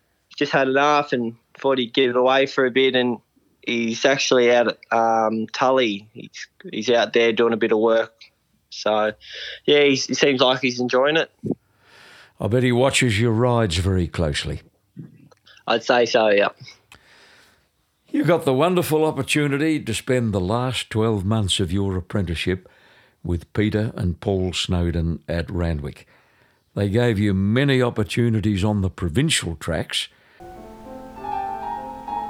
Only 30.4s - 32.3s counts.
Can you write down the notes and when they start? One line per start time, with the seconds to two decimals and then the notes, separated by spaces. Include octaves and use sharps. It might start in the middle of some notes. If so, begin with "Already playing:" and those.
Already playing: F3 F#5
30.56 A3
30.85 C4
31.16 C3 A5
31.24 G#5
31.32 G5 A5
31.46 A3
31.61 G#5 A#5
31.77 C4
32.07 A3 G#5 A#5